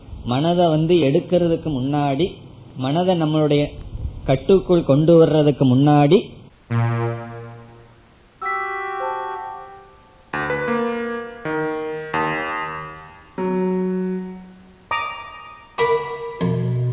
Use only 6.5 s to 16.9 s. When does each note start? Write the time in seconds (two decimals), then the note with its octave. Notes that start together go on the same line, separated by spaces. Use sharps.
6.70 A#2
8.42 F#4 G4 E6 B6
9.00 C5 A5
10.33 D2
10.50 B4
10.68 A#3
11.45 D#3
12.14 D#2
13.38 F#3
14.91 A#5 D6 D#6
15.78 F#4 A#4 B5 D6
16.41 F2 B2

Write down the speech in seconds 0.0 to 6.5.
மனதை வந்து எடுக்கிறதுக்கு முன்னாடி மனதை நம்மளுடைய கட்டுக்குள் கொண்டு வர்றதுக்கு முன்னாடி